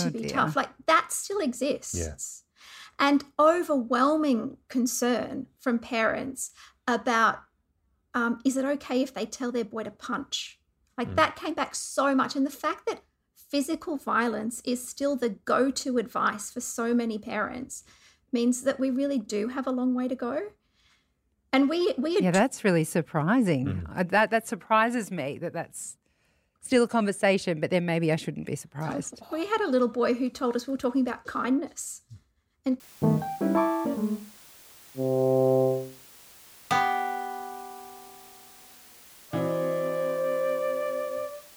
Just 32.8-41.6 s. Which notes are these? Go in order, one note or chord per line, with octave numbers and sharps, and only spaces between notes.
G2 D#3 A3 B3
G5
G3 C#4 D#4 E4 B4
E4 A5 C#6 D6
A#3 C#4 D5
G#3 A3
C3
B3 G4
E3 C4 F#4 C5 D5 D#5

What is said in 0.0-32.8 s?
oh, to be dear. tough. Like that still exists. Yeah. And overwhelming concern from parents about um, is it okay if they tell their boy to punch? Like mm. that came back so much. And the fact that physical violence is still the go to advice for so many parents means that we really do have a long way to go. And we we yeah, that's really surprising. Mm. that that surprises me that that's still a conversation. But then maybe I shouldn't be surprised. We had a little boy who told us we were talking about kindness, and